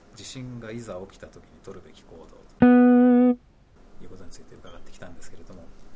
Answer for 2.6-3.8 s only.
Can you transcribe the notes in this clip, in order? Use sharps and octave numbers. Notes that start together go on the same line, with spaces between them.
B3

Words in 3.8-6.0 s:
いうことについて伺ってきたんですけれども